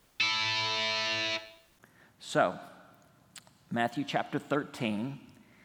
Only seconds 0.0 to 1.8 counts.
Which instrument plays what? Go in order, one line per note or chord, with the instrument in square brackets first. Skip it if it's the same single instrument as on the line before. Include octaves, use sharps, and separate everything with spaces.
[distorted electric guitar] E4 A4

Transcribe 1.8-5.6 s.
So, Matthew chapter 13,